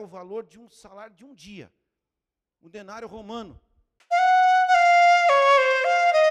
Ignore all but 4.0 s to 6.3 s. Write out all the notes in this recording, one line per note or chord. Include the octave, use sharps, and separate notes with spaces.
F5
F#5
F#5
F5
C#5
C5
F5
D#5